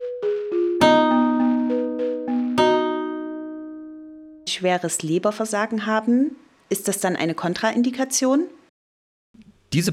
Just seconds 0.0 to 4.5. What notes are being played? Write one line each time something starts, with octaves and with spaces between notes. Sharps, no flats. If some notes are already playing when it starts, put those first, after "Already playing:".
Already playing: B4
G#4
F4
B3 D#4
B3
B3
B4
B4
B3
D#4 F#4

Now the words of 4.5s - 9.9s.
schweres Leberversagen haben? Ist das dann eine Kontraindikation? Diese